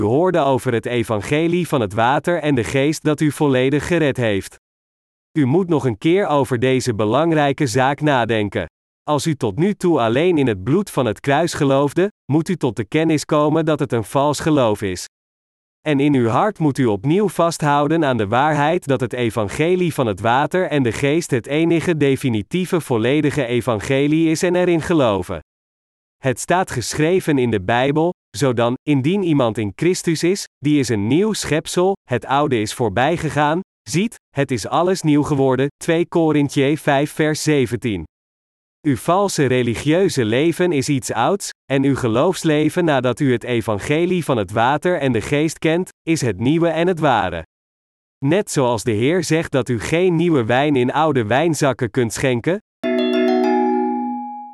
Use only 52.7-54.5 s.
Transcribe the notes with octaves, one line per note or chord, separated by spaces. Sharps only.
B3 D#4 F#4 E5
D#5
B3 D#4 F#4 E5
F#5
B3 D#4 F#4 G#5
B3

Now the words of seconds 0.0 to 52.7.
hoorde over het evangelie van het water en de geest dat u volledig gered heeft? U moet nog een keer over deze belangrijke zaak nadenken. Als u tot nu toe alleen in het bloed van het kruis geloofde, moet u tot de kennis komen dat het een vals geloof is. En in uw hart moet u opnieuw vasthouden aan de waarheid dat het evangelie van het water en de geest het enige definitieve volledige evangelie is en erin geloven. Het staat geschreven in de Bijbel, zodan, indien iemand in Christus is, die is een nieuw schepsel, het oude is voorbij gegaan, ziet, het is alles nieuw geworden, 2 Korintje 5 vers 17. Uw valse religieuze leven is iets ouds, en uw geloofsleven nadat u het evangelie van het water en de geest kent, is het nieuwe en het ware. Net zoals de Heer zegt dat u geen nieuwe wijn in oude wijnzakken kunt schenken,